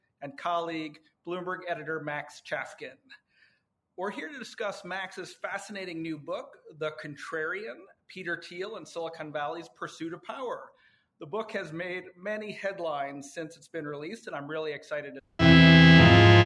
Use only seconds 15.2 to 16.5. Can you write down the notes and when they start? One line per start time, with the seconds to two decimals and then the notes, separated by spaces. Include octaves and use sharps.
15.39 E2 C3 E3 E4
15.98 G#2 F3